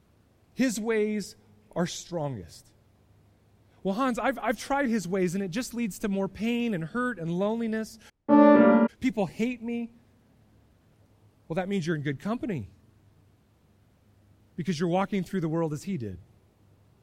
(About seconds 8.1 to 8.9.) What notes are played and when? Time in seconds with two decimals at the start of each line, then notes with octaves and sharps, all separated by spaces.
8.28 A3 C#4 D4
8.54 G3 A#3